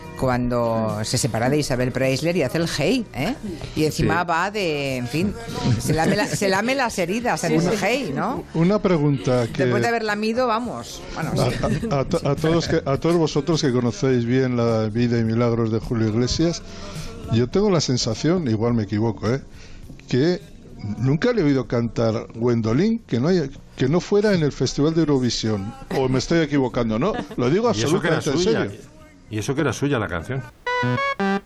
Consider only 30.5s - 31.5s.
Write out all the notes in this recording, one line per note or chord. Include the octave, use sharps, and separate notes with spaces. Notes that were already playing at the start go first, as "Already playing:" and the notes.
B4
B2
C#5
G3